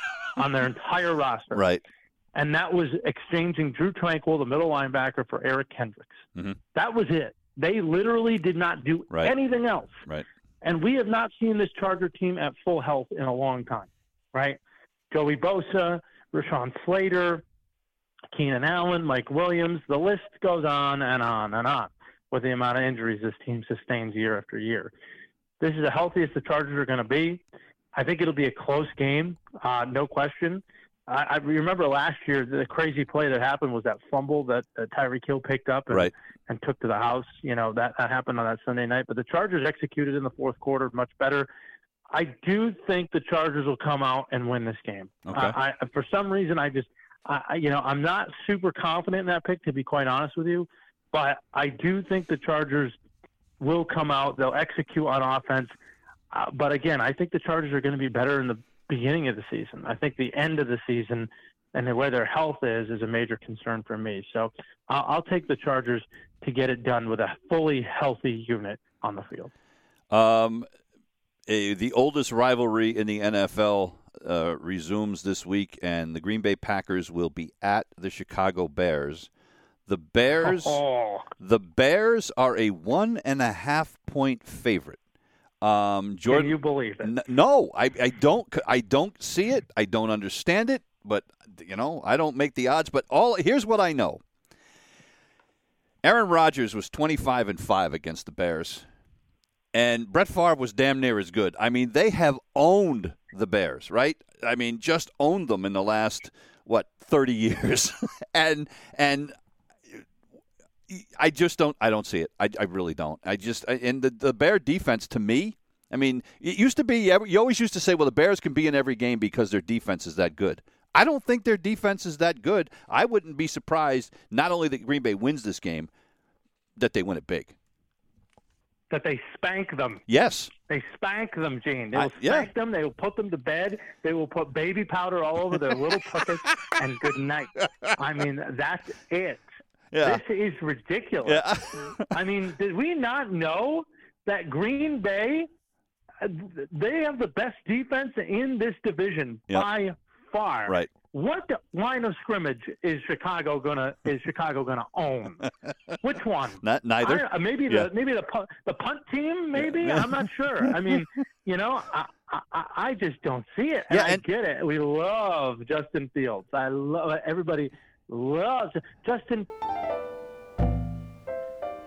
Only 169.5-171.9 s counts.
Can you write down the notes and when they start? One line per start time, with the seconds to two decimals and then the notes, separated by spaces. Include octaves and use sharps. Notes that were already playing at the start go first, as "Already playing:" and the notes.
Already playing: A4
169.62 A5
169.69 G5
169.76 F5
169.83 E5
169.90 B4 D5
170.58 B1 A2 E3 B3 D5 F5
171.27 C5 E5
171.62 D5 F5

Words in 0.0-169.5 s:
on their entire roster, Right. and that was exchanging Drue Tranquill, the middle linebacker, for Eric Kendricks. Mhm. That was it. They literally did not do Right. anything else. Right. And we have not seen this Charger team at full health in a long time, right? Joey Bosa, Rashawn Slater, Keenan Allen, Mike Williams, the list goes on and on and on with the amount of injuries this team sustains year after year. This is the healthiest the Chargers are going to be. I think it'll be a close game, uh, no question. I, I remember last year the crazy play that happened was that fumble that, that Tyreek Hill picked up and, Right. and took to the house. You know that that happened on that Sunday night. But the Chargers executed in the fourth quarter much better. I do think the Chargers will come out and win this game. Okay. I, I, for some reason, I just, I, I- you know, I'm not super confident in that pick to be quite honest with you, but I do think the Chargers will come out. They'll execute on offense. Uh, but again, I think the Chargers are going to be better in the beginning of the season. I think the end of the season and where their health is is a major concern for me. So I'll, I'll take the Chargers to get it done with a fully healthy unit on the field. Um, a, the oldest rivalry in the NFL uh, resumes this week, and the Green Bay Packers will be at the Chicago Bears. The Bears, Oh, the Bears are a one and a half point favorite. Um, can you believe it? N- no, I, I don't. I don't see it. I don't understand it. But you know, I don't make the odds. But all here's what I know. Aaron Rodgers was 25 and five against the Bears, and Brett Favre was damn near as good. I mean, they have owned the Bears, right? I mean, just owned them in the last what 30 years, and and I just don't. I don't see it. I, I really don't. I just and the the Bear defense to me. I mean, it used to be you always used to say, well, the Bears can be in every game because their defense is that good. I don't think their defense is that good. I wouldn't be surprised not only that Green Bay wins this game, that they win it big. That they spank them. Yes. They spank them, Gene. They I- will yeah. spank them. They will put them to bed. They will put baby powder all over their little puppets. and good night. I mean, that's it. Yeah. This is ridiculous. Yeah. I mean, did we not know that Green Bay, they have the best defense in this division Yep. by far. right. What line of scrimmage is Chicago gonna is Chicago gonna own? Which one? Not neither. I, uh, maybe the Yeah. maybe the punt, the punt team. Maybe I'm not sure. I mean, you know, I, I I just don't see it. And Yeah, I get it. We love Justin Fields. I love everybody loves Justin